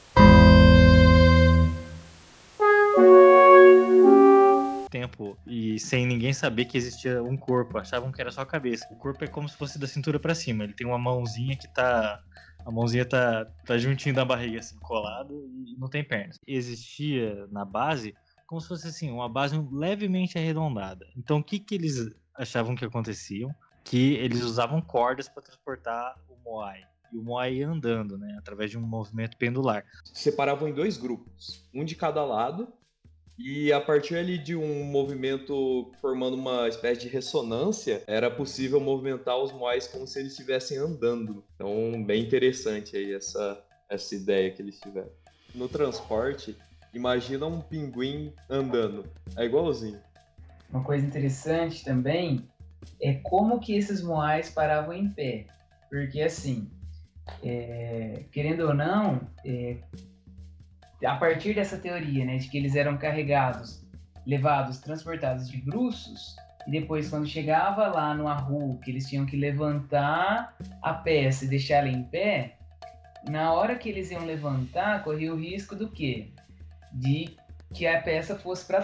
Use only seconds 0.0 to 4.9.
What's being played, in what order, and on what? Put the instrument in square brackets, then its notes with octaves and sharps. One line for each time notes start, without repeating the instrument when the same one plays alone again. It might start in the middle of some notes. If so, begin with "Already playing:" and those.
[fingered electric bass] G#1 G#3 [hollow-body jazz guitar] E2 B5 [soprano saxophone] C5
[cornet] G#4
[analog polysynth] A#3 F#4 [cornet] C#5
[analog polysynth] C#4 [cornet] G4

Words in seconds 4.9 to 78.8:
tempo e sem ninguém saber que existia um corpo, achavam que era só a cabeça. O corpo é como se fosse da cintura para cima, ele tem uma mãozinha que tá a mãozinha tá, tá juntinho da barriga assim, colado e não tem pernas. Existia na base como se fosse assim, uma base levemente arredondada. Então o que que eles achavam que aconteciam? Que eles usavam cordas para transportar o Moai e o Moai andando, né, através de um movimento pendular. Separavam em dois grupos, um de cada lado, e a partir ali de um movimento formando uma espécie de ressonância, era possível movimentar os Moais como se eles estivessem andando. Então, bem interessante aí essa, essa ideia que eles tiveram. No transporte, imagina um pinguim andando. É igualzinho. Uma coisa interessante também é como que esses moais paravam em pé. Porque assim, é, querendo ou não, é, a partir dessa teoria, né, de que eles eram carregados, levados, transportados de bruços, e depois quando chegava lá no arru, que eles tinham que levantar a peça e deixá-la em pé, na hora que eles iam levantar, corria o risco do quê? De que a peça fosse para